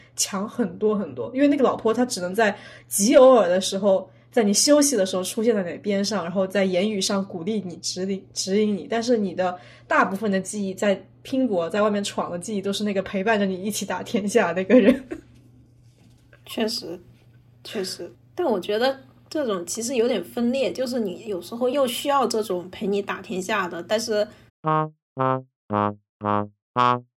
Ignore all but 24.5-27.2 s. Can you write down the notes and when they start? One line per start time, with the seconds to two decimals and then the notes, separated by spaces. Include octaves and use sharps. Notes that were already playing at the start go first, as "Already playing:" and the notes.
24.65 D#3
25.18 C3
25.71 G#2
26.24 G#2
26.77 B2